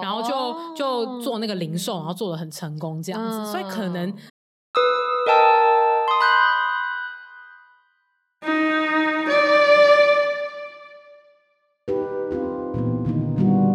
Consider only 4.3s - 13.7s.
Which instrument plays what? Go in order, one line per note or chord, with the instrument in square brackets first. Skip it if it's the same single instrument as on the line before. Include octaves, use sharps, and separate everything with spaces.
[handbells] B4 D#6 E6
A#4 D#5 G5 A5 E6
C6 D#6
B5 F#6 G6
[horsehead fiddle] D#4
D5
[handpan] D#4 G4 B4
C4 D#4 F4 G4
A#2 E3 A#3 B3
D3 D#3 A#3 D#4
D#3 F3 G3 B3 F4 F#4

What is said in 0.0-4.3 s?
然后就就做那个零售，然后做的很成功这样子，嗯、所以可能